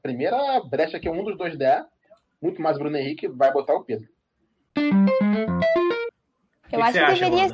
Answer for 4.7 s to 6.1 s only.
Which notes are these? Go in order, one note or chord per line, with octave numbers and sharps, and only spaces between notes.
D4
G3
C5
G#3
A3
F2
E5
F4
A#4